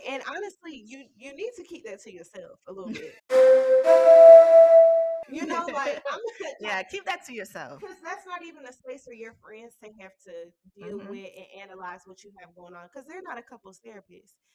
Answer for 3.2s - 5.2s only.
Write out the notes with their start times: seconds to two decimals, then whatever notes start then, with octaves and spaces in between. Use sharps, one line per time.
3.32 C5
3.85 E5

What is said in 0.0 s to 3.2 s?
And honestly, you you need to keep that to yourself a little bit.